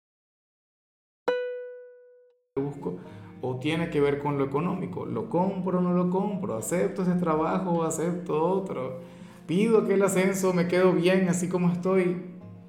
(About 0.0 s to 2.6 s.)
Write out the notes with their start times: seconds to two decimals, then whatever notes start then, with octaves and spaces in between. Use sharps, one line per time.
1.28 B4